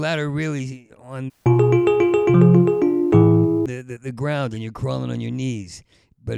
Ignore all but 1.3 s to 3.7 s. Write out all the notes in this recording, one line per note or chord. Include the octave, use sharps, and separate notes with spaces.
B2 F4
G#4
F4
G#4
F4
G#4
C3 F4
F3
G#4
F4
G#4
D4 F4
A2 E3 E4 G#4